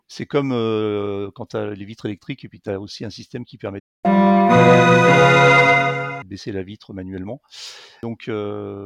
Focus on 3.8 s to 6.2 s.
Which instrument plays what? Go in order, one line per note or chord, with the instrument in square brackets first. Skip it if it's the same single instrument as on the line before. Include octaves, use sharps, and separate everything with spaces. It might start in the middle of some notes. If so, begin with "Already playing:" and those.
[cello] G3 [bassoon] F4
[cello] B2 F3 [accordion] B4 D#6
[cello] C#3 F5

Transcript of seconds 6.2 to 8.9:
de baisser la vitre manuellement. Donc,